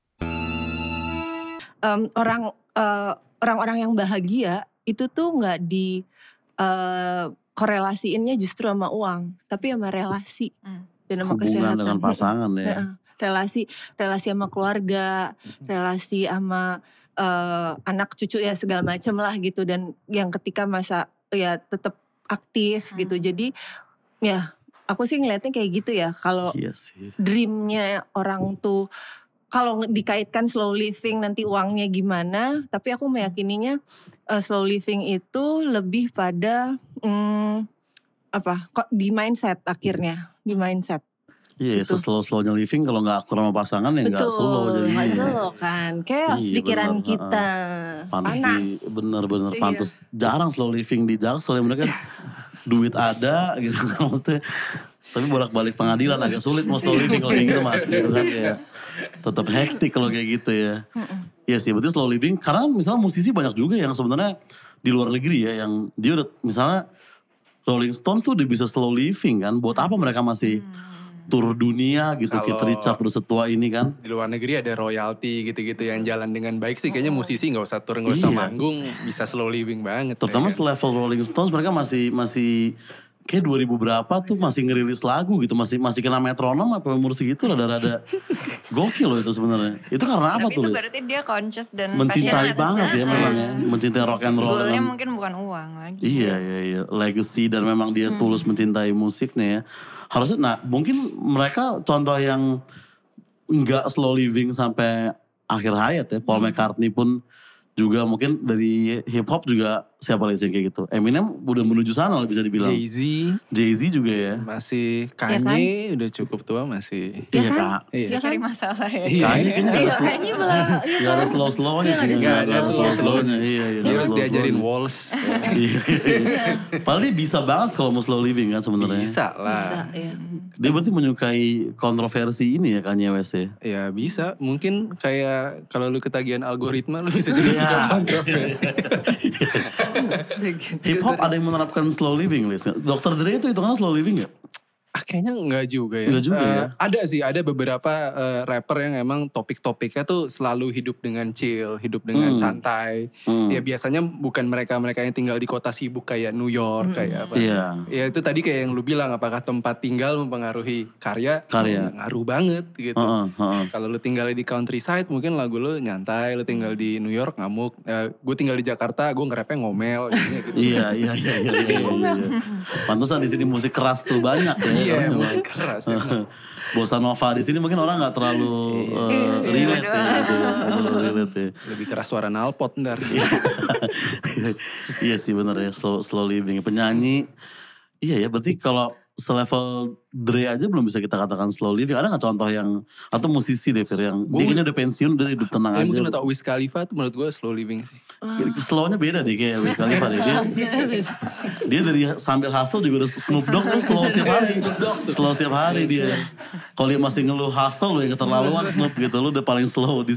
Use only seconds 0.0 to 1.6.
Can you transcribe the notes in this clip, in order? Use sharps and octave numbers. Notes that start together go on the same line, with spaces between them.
E2 A#2 A5 E6 F6
E4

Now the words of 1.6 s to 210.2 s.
em, orang eh, orang-orang yang bahagia itu tuh nggak di eh, korelasiinnya justru sama uang, tapi sama relasi Hmm. dan sama Hubungan kesehatan. dengan pasangan ya. Heeh. relasi relasi sama keluarga, relasi sama eh, anak cucu ya segala macam lah gitu dan yang ketika masa ya tetap aktif Hmm. gitu. Jadi ya aku sih ngeliatnya kayak gitu ya. Kalau Iya sih. dreamnya orang tuh kalau dikaitkan slow living nanti uangnya gimana, tapi aku meyakininya eh, slow living itu lebih pada hmm, apa? Kok di mindset akhirnya, di mindset. Iya, Gitu. seslow-slownya living kalau nggak akur sama pasangan ya nggak slow Betul, jadi. nggak slow kan. Chaos Iya, pikiran benar, kita. Pantes Panas. di bener-bener Iya. jarang slow living di Jaksel ya mereka duit ada gitu kan maksudnya. Tapi bolak-balik pengadilan agak sulit mau slow living kalau kayak gitu mas gitu kan ya. Tetap hektik kalau kayak gitu ya. Iya sih, berarti slow living karena misalnya musisi banyak juga yang sebenarnya di luar negeri ya yang dia udah misalnya Rolling Stones tuh udah bisa slow living kan. Buat apa mereka masih tur dunia gitu Kalau- Keith Richards udah setua ini kan. Di luar negeri ada royalti gitu-gitu yang jalan dengan baik sih. Kayaknya musisi nggak usah tur, nggak usah Iya. manggung, bisa slow living banget. Terutama ya kan? selevel Rolling Stones mereka masih masih kayak 2000 berapa tuh masih ngerilis lagu gitu, masih masih kena metronom apa umur segitu rada-rada gokil loh itu sebenarnya. Itu karena apa tuh? itu berarti dia conscious dan Mencintai banget ya memang ya, mencintai rock and roll. Goalnya mungkin bukan uang lagi. Iya iya iya legacy dan memang dia tulus mencintai musiknya ya. Harusnya nah mungkin mereka contoh yang nggak slow living sampai akhir hayat ya. Paul McCartney pun juga mungkin dari hip hop juga siapa lagi yang kayak gitu. Eminem udah menuju sana lah bisa dibilang. Jay Z Jay Z juga ya. masih kan? Kanye udah cukup tua masih. Iya kan? kak. Iya. Cari masalah ya. Iya. Kayaknya kayaknya nggak Iya, ada slow, kayaknya malah iya nggak ada kan? slow slownya Iya, sih. nggak ada Nggak ada slow-slownya. Iya iya. Dia harus slow diajarin walls. Iya. iya. Padahal dia bisa banget kalau mau slow living kan sebenarnya. Bisa lah. Bisa, iya. Dia berarti menyukai kontroversi ini ya Kanye West ya. Ya bisa, mungkin kayak kalau lu ketagihan algoritma lu bisa jadi suka kontroversi. Hip hop ada yang menerapkan slow living, Liz. Dr. Dre itu hitungannya slow living gak? Ah, kayaknya enggak juga ya. Enggak juga Eh, ya? Ada sih, ada beberapa eh, rapper yang emang topik-topiknya tuh selalu hidup dengan chill, hidup dengan Hmm. santai. Hmm. Ya biasanya bukan mereka-mereka yang tinggal di kota sibuk kayak New York, kayak apa. Iya. Ya itu tadi kayak yang lu bilang, apakah tempat tinggal mempengaruhi karya? Karya. Oh, ngaruh banget gitu. Heeh, heeh. Kalau lu tinggal di countryside mungkin lagu lu nyantai, lu tinggal di New York ngamuk. gue tinggal di Jakarta, gue nge-rapnya ngomel gitu. Iya, iya, iya, iya, iya, iya, iya. Pantesan di sini musik keras tuh banyak ya. Iya, Karena musik keras emang. Bossa Nova di sini mungkin orang nggak terlalu Iya. eh, relate ya, gitu. Terlalu relate ya. Lebih keras suara nalpot ntar. iya sih bener ya slow slow living penyanyi iya ya berarti kalau selevel Dre aja belum bisa kita katakan slow living. Ada nggak contoh yang atau musisi deh Fir yang dia Gua- kayaknya udah pensiun udah hidup tenang aja. mungkin lo tau Wiz Khalifa tuh menurut gue slow living sih. slownya beda deh kayak Wiz Khalifa deh. Dia dia dari sambil hustle juga udah Snoop Dogg tuh slow setiap hari. Slow setiap hari dia. Kalau dia masih ngeluh hustle loh yang keterlaluan Snoop gitu lu udah paling slow di